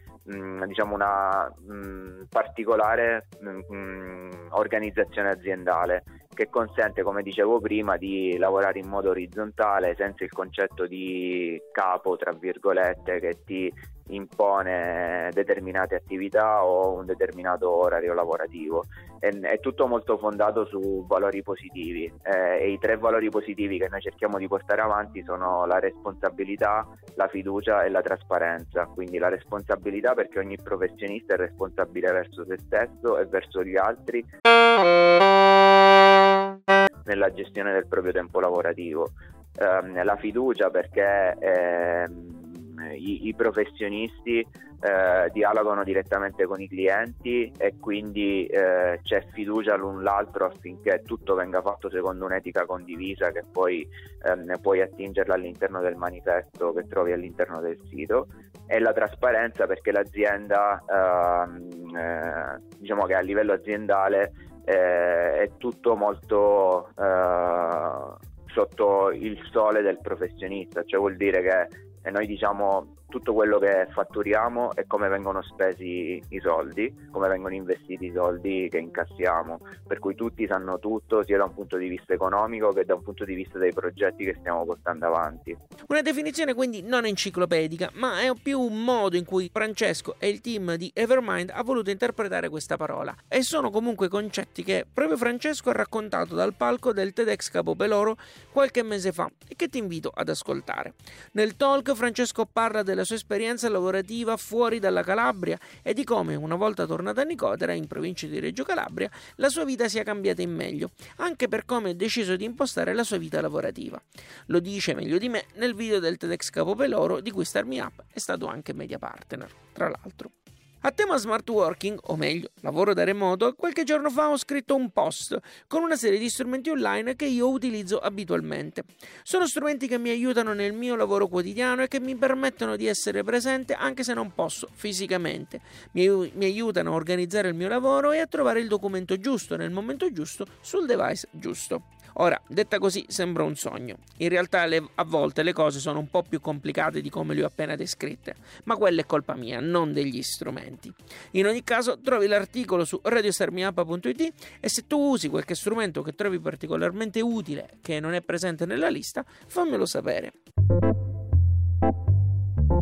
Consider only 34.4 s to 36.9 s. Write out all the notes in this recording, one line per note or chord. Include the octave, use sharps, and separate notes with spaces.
A#3
G3
F3
G3
G3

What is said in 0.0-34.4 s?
mh, mm, diciamo una mh, mm, particolare mh, organizzazione aziendale che consente, come dicevo prima, di lavorare in modo orizzontale senza il concetto di capo, tra virgolette, che ti impone determinate attività o un determinato orario lavorativo. È, è tutto molto fondato su valori positivi eh, e i tre valori positivi che noi cerchiamo di portare avanti sono la responsabilità, la fiducia e la trasparenza. Quindi la responsabilità perché ogni professionista è responsabile verso se stesso e verso gli altri